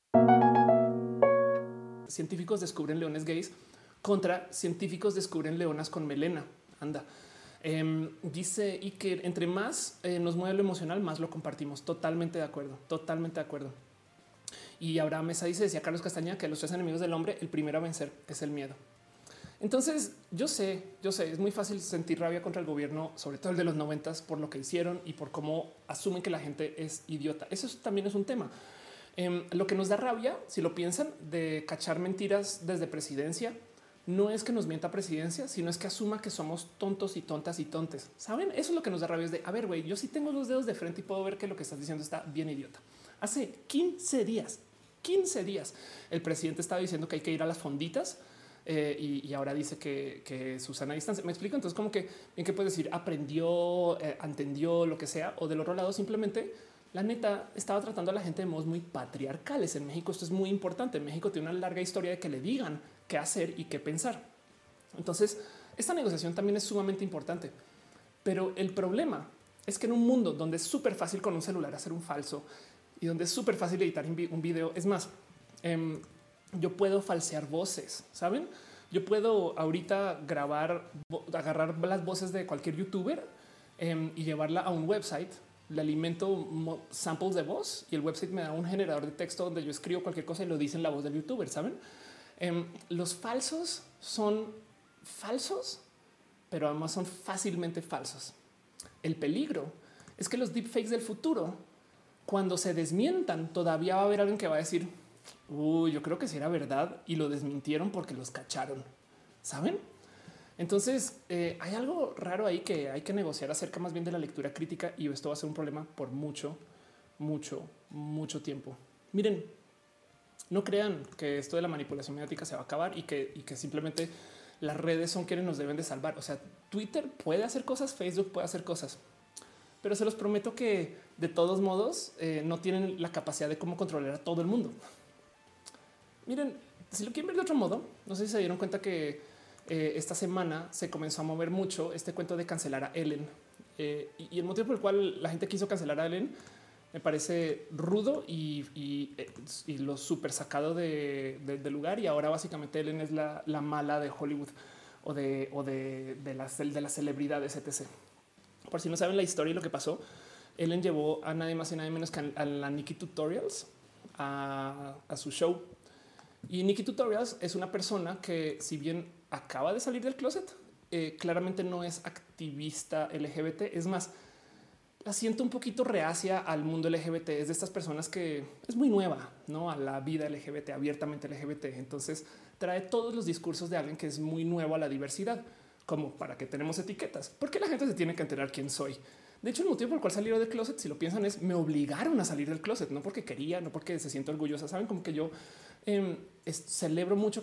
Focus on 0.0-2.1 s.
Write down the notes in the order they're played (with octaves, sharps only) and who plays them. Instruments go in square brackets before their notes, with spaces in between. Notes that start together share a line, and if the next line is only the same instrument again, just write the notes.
[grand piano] B2 A#3 E5
F#5
G#5
G#5
E5
C#5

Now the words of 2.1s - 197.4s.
Científicos descubren leones gays contra científicos descubren leonas con melena. Anda. Eh, dice y que entre más eh, nos mueve lo emocional, más lo compartimos. Totalmente de acuerdo, totalmente de acuerdo. Y Abraham Mesa dice, decía Carlos Castaña, que los tres enemigos del hombre, el primero a vencer es el miedo. Entonces, yo sé, yo sé, es muy fácil sentir rabia contra el gobierno, sobre todo el de los noventas, por lo que hicieron y por cómo asumen que la gente es idiota. Eso también es un tema. Eh, lo que nos da rabia, si lo piensan, de cachar mentiras desde presidencia, no es que nos mienta presidencia, sino es que asuma que somos tontos y tontas y tontes. Saben, eso es lo que nos da rabia. Es de a ver, güey, yo sí tengo los dedos de frente y puedo ver que lo que estás diciendo está bien idiota. Hace 15 días, 15 días, el presidente estaba diciendo que hay que ir a las fonditas eh, y, ahora dice que, que Susana distancia. Me explico. Entonces, como que en qué puedes decir aprendió, eh, entendió lo que sea, o del otro lado, simplemente la neta estaba tratando a la gente de modos muy patriarcales. En México esto es muy importante. México tiene una larga historia de que le digan qué hacer y qué pensar. Entonces, esta negociación también es sumamente importante. Pero el problema es que en un mundo donde es súper fácil con un celular hacer un falso y donde es súper fácil editar un video, es más, eh, yo puedo falsear voces, ¿saben? Yo puedo ahorita grabar, agarrar las voces de cualquier youtuber eh, y llevarla a un website le alimento samples de voz y el website me da un generador de texto donde yo escribo cualquier cosa y lo dice en la voz del youtuber. Saben, eh, los falsos son falsos, pero además son fácilmente falsos. El peligro es que los deepfakes del futuro, cuando se desmientan, todavía va a haber alguien que va a decir, uy, yo creo que si era verdad y lo desmintieron porque los cacharon. Saben? Entonces eh, hay algo raro ahí que hay que negociar acerca más bien de la lectura crítica y esto va a ser un problema por mucho, mucho, mucho tiempo. Miren, no crean que esto de la manipulación mediática se va a acabar y que, simplemente las redes son quienes nos deben de salvar. O sea, Twitter puede hacer cosas, Facebook puede hacer cosas, pero se los prometo que de todos modos eh, no tienen la capacidad de cómo controlar a todo el mundo. Miren, si lo quieren ver de otro modo, no sé si se dieron cuenta que eh, esta semana se comenzó a mover mucho este cuento de cancelar a Ellen. Eh, y, el motivo por el cual la gente quiso cancelar a Ellen Me parece rudo y, y, eh, lo súper sacado de, de- del lugar. Y ahora básicamente Ellen es la, la mala de Hollywood o de, o de, de, las, de las celebridades, etc. Por si no saben la historia y lo que pasó, Ellen llevó a nadie más y nadie menos que a la Nikki Tutorials a, a su show. Y Nikki Tutorials es una persona que, si bien acaba de salir del closet, eh, claramente no es activista LGBT. Es más, la siento un poquito reacia al mundo LGBT. Es de estas personas que es muy nueva, no a la vida LGBT, abiertamente LGBT. Entonces trae todos los discursos de alguien que es muy nuevo a la diversidad, como para que tenemos etiquetas, porque la gente se tiene que enterar quién soy. De hecho, el motivo por el cual salieron del closet, si lo piensan, es me obligaron a salir del closet, no porque quería, no porque se siento orgullosa. Saben como que yo es- celebro mucho